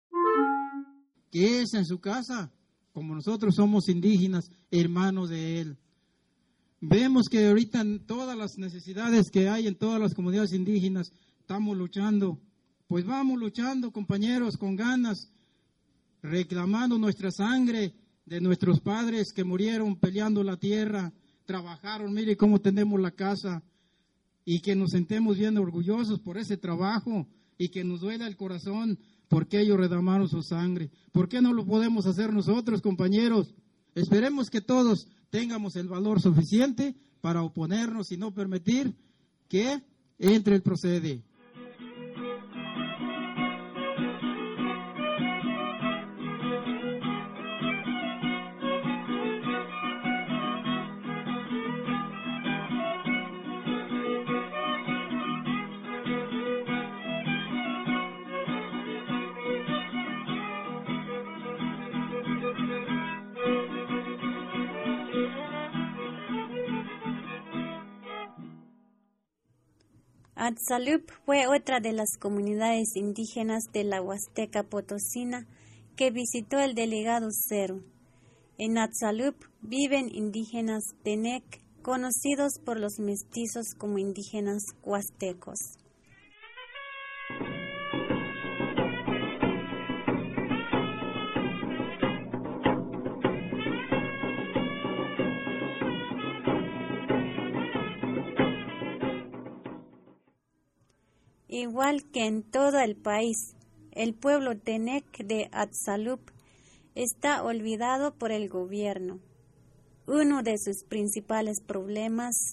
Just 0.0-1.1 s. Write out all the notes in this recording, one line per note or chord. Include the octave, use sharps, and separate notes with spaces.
F4
A4
C#4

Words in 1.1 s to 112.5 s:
que es en su casa como nosotros somos indígenas, hermanos de Él. Vemos que ahorita todas las necesidades que hay en todas las comunidades indígenas, estamos luchando. Pues vamos luchando, compañeros, con ganas, reclamando nuestra sangre de nuestros padres que murieron peleando la tierra, trabajaron, mire cómo tenemos la casa, y que nos sentemos bien orgullosos por ese trabajo y que nos duela el corazón porque ellos redamaron su sangre. ¿Por qué no lo podemos hacer nosotros, compañeros? Esperemos que todos tengamos el valor suficiente para oponernos y no permitir que entre el procede. Atzalup fue otra de las comunidades indígenas de la Huasteca Potosina que visitó el delegado Cero. En Atzalup viven indígenas Tenec, conocidos por los mestizos como indígenas huastecos. Igual que en todo el país, el pueblo Tenec de Atzalup está olvidado por el gobierno. Uno de sus principales problemas